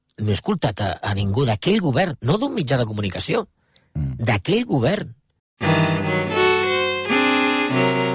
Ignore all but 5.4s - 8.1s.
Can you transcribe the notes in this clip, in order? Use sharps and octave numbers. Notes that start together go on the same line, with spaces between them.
G2 D#3 E3
D#3 F#3
F#4 A4
C5
C4 D4 G#4
C3 F#3 A#4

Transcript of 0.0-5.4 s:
no he escoltat a, a ningú d'aquell govern, no d'un mitjà de comunicació, mm. d'aquell govern,